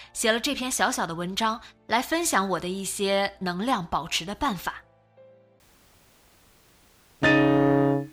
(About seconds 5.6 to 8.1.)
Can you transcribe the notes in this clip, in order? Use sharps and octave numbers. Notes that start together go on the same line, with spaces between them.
C#3 D#4 A6 D#7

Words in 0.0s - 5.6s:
写了这篇小小的文章来分享我的一些能量保持的办法。